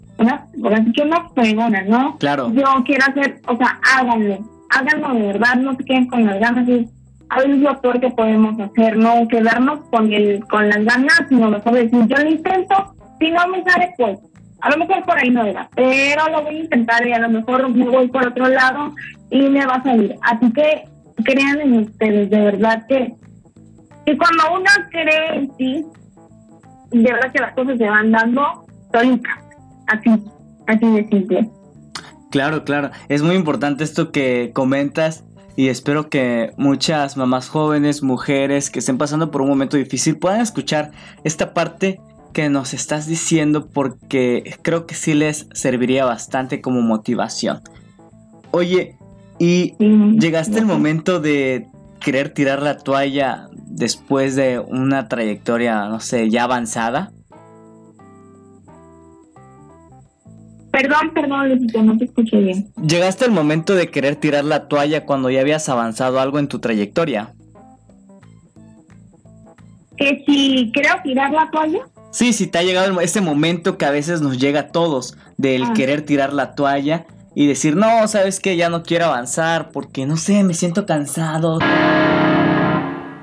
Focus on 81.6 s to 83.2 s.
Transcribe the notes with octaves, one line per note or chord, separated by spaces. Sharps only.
D3 F3 G#3 C#4 D#4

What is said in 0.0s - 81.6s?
una, que una pregona, ¿no? Claro. Yo quiero hacer, o sea, háganlo, háganlo de verdad, no se queden con las ganas. Y a veces lo peor que podemos hacer, no quedarnos con el con las ganas, sino mejor decir, yo lo intento, si no me sale, pues a lo mejor por ahí no era, pero lo voy a intentar y a lo mejor me voy por otro lado y me va a salir. Así que crean en ustedes, de verdad que, y cuando uno cree en ti, de verdad que las cosas se van dando solitas, así, así de simple. Claro, claro. Es muy importante esto que comentas y espero que muchas mamás jóvenes, mujeres que estén pasando por un momento difícil puedan escuchar esta parte que nos estás diciendo porque creo que sí les serviría bastante como motivación. Oye, ¿y llegaste el momento de querer tirar la toalla después de una trayectoria, no sé, ya avanzada? Perdón, perdón, no te escuché bien. ¿Llegaste al momento de querer tirar la toalla cuando ya habías avanzado algo en tu trayectoria? ¿Que si creo tirar la toalla? Sí, sí, te ha llegado ese momento que a veces nos llega a todos, del ah. querer tirar la toalla y decir, no, sabes que ya no quiero avanzar porque no sé, me siento cansado,